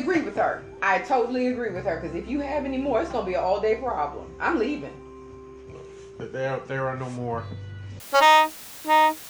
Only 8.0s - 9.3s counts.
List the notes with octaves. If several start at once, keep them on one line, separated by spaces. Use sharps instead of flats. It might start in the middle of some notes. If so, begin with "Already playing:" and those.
C#4
D#4
D#4